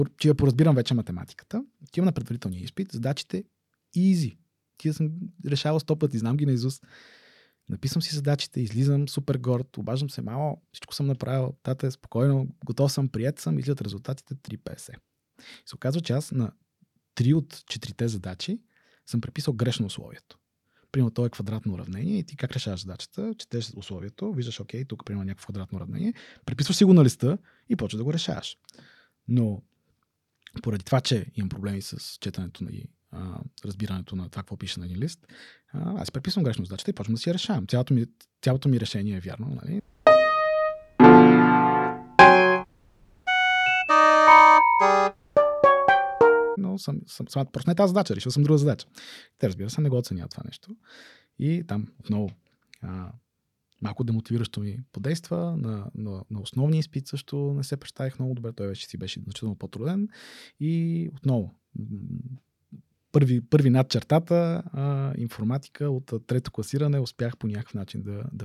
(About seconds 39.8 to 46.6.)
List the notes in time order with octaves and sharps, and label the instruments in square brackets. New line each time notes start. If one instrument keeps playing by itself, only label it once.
[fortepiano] D#5
B2 D3 F3
F#3 G5 G#5 C6
[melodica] F#5
[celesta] E7
[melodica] D#4 D5 D#5
[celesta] A#5 B5 C#7
[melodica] G3 G#4
[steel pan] D5
C#5
G5
A#4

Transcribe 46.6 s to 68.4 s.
но съм, съм, съм, просто не е тази задача, решил съм друга задача. Те, разбира се, не го оценяват това нещо. И там отново а, малко демотивиращо ми подейства. На, на, на основния изпит също не се представих много добре. Той вече си беше значително по-труден. И отново, първи, първи над чертата, а, информатика от трето класиране, успях по някакъв начин да, да